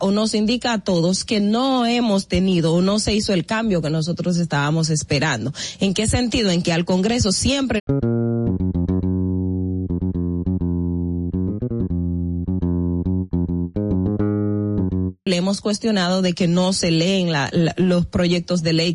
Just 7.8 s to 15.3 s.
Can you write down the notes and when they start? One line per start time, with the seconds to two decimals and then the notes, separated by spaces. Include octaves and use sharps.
7.89 C#3
8.03 A#2
8.47 F#2
8.60 F#2
8.74 F2
8.88 F#2
9.03 F#2
9.90 F2
10.02 F#2
10.14 F2
10.46 F#2
10.61 F2
11.33 F#2
11.47 G#2
11.62 B2
11.70 A#2
11.80 F#2
11.90 F2
12.48 F#2
12.62 F2
13.06 F#2
13.33 F2
13.48 F2
13.76 G#2
13.91 F#2
14.06 G#2
14.19 G#2
14.78 F#2
14.92 F#2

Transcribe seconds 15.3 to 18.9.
le hemos cuestionado de que no se leen la, la, los proyectos de ley